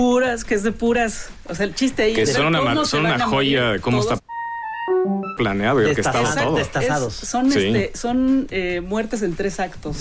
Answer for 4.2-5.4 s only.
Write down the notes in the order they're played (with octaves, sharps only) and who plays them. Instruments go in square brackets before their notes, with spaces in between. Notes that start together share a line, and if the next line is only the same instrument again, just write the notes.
[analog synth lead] A#5
A#5
A5
A#5
F#4
G3
E6